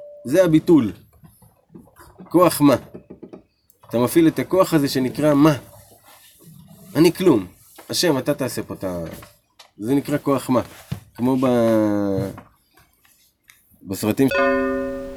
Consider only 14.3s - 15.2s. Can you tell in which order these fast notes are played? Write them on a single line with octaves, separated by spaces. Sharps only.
C#5 G4 C4